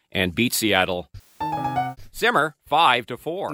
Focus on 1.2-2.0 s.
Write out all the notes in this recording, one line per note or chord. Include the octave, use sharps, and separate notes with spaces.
D#3 A5
G#5
C3
G#5
F#5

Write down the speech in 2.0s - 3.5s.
Simmer five to four.